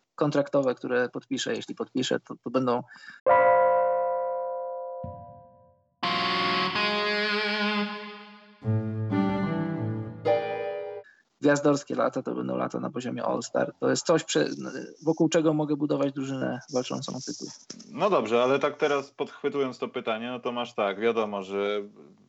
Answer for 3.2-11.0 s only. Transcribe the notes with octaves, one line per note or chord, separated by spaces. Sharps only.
C5 D5 F5 B5
F#3 F4
G#3
A2
G3 D4
E3
A2
G#4 A#4 B4 D5 G5